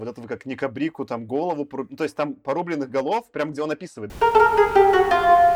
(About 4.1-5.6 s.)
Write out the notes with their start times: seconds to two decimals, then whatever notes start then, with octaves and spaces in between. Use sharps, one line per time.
4.21 A#4
4.35 A4
4.40 A#4
4.57 G#4
4.75 G4
4.93 F#4
5.11 F4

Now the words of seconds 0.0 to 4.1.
Вот это вы как Никабрику, там голову... Ну, то есть там порубленных голов, прям где он описывает.